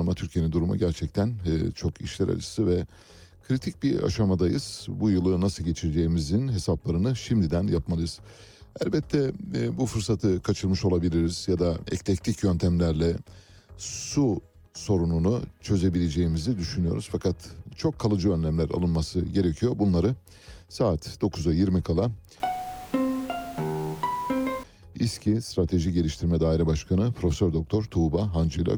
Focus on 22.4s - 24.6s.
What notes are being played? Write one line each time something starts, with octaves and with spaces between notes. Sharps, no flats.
F#5
C4
F5
D#2
B5
C4
C5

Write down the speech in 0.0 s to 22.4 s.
ama Türkiye'nin durumu gerçekten e, çok işler acısı ve kritik bir aşamadayız. Bu yılı nasıl geçireceğimizin hesaplarını şimdiden yapmalıyız. Elbette e, bu fırsatı kaçırmış olabiliriz ya da eklektik yöntemlerle su sorununu çözebileceğimizi düşünüyoruz. Fakat çok kalıcı önlemler alınması gerekiyor. Bunları saat 9'a 20 kala